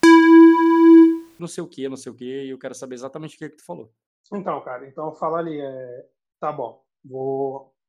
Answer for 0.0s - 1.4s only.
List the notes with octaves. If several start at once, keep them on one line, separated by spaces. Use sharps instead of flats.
E4